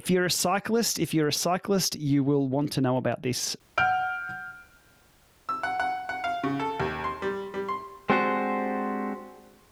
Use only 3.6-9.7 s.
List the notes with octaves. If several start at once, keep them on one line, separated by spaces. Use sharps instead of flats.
F#5 F6 G6 D7
E6
F#5
F#5
F#5
F5
C#3
A4
D#2
C6
G3
G3
C6
G#3 C4 D4 F#4 G4 C5